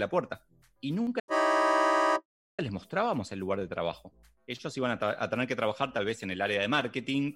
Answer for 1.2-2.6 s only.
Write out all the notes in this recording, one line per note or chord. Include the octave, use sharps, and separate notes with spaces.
D#4 E4 G4 C#5 D#5 B5